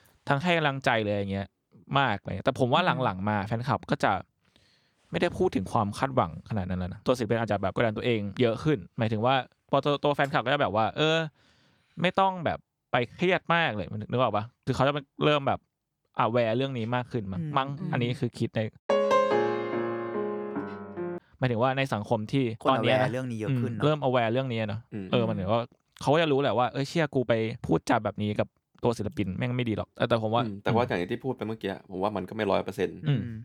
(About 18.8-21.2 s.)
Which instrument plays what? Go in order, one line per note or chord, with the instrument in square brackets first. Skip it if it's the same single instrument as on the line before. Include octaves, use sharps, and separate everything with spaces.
[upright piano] G#3 C#5
C5
A#2 G#4
A#2
G#3
G2
F3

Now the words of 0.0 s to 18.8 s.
ทั้งให้กำลังใจเลยอย่างเงี้ยมากเลยแต่ผมว่าหลังๆมาแฟนคลับก็จะไม่ได้พูดถึงความคาดหวังขนาดนั้นแล้วนะตัวศิลปินอาจจะแบบกดดันตัวเองเยอะขึ้น หมายถึงว่าพอตัวตัวแฟนคลับก็จะแบบว่า เออไม่ต้องแบบไปเครียดมากเลยนึกออกปะคือเขาจะเริ่มแบบอ่าแวร์เรื่องนี้มากขึ้นมั้งอืมมั้งอันนี้คือคิดใน